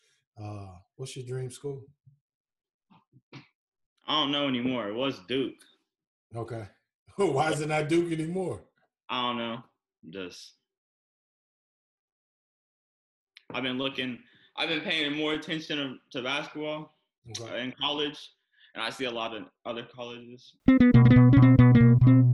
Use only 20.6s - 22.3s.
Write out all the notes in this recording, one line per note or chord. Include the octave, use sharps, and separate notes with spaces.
C4
B3
B2 A#3
A#3
B3
B2
B2 C#4
C4
B2 B3
A#3
B2
B2
C4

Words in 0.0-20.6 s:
Uh, what's your dream school? I don't know anymore. It was Duke. Okay. Why is it not Duke anymore? I don't know. Just I've been looking. I've been paying more attention to, basketball Okay. in college, and I see a lot of other colleges.